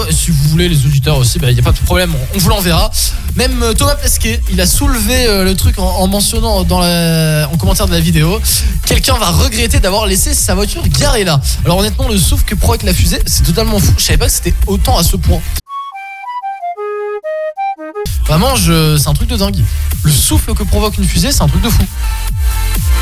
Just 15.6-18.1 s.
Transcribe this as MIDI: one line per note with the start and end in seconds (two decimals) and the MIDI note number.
15.67 15.90 85
15.93 16.24 79
16.25 16.37 83
16.41 16.58 79
16.61 16.70 77
16.75 17.16 68
17.23 17.48 75
17.56 17.71 79
17.77 17.89 63
17.92 18.01 68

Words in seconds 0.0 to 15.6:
Si vous voulez, les auditeurs aussi, il n'y a pas de problème, on, vous l'enverra. Même Thomas Pesquet, il a soulevé le truc en, en mentionnant dans en commentaire de la vidéo quelqu'un va regretter d'avoir laissé sa voiture garée là. Alors honnêtement, le souffle que provoque la fusée, c'est totalement fou. Je savais pas que c'était autant à ce point.